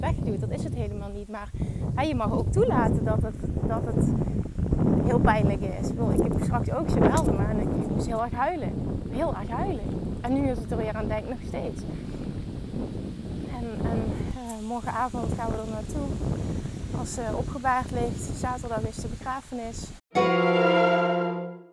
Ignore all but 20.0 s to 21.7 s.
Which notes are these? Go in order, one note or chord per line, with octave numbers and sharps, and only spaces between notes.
F3 E4 F#4 A#4 B4 F5 F#5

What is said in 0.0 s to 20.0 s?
weggeduwd, dat is het helemaal niet. Maar hè, je mag ook toelaten dat het, dat het heel pijnlijk is. Ik heb straks ook zo melden, maar ik moest heel erg huilen. Heel erg huilen. En nu is het er weer aan denk nog steeds. En uh, morgenavond gaan we er naartoe. Als ze opgebaard ligt. Zaterdag is de begrafenis.